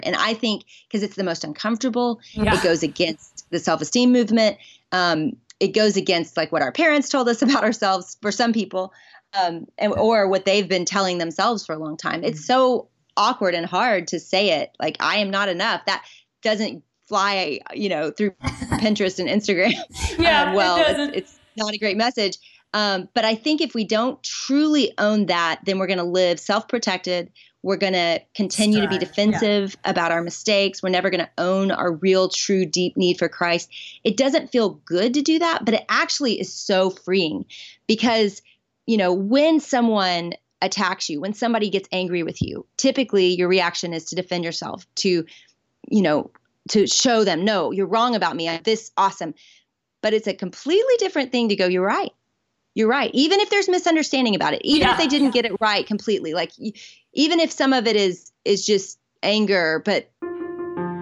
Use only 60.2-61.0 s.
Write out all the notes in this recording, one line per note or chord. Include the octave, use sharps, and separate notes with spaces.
F4
F4
F4
F3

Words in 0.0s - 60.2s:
And I think because it's the most uncomfortable, yeah. it goes against the self esteem movement. Um, it goes against like what our parents told us about ourselves for some people, um, and, or what they've been telling themselves for a long time. It's so awkward and hard to say it like, I am not enough. That doesn't fly, you know, through Pinterest and Instagram. yeah, um, well, it it's, it's not a great message. Um, but I think if we don't truly own that, then we're going to live self protected. We're going to continue to be defensive yeah. about our mistakes. We're never going to own our real, true, deep need for Christ. It doesn't feel good to do that, but it actually is so freeing because, you know, when someone attacks you, when somebody gets angry with you, typically your reaction is to defend yourself, to, you know, to show them, no, you're wrong about me. I'm this awesome. But it's a completely different thing to go, you're right. You're right. Even if there's misunderstanding about it, even yeah. if they didn't get it right completely, like even if some of it is is just anger, but